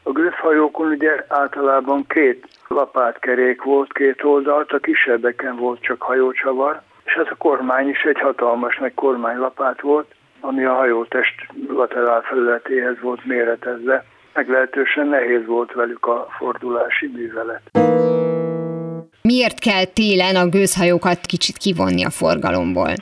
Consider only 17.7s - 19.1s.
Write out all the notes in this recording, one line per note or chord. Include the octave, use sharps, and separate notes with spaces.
E3 A#3 D#4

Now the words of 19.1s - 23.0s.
Miért kell télen a gőzhajókat kicsit kivonni a forgalomból?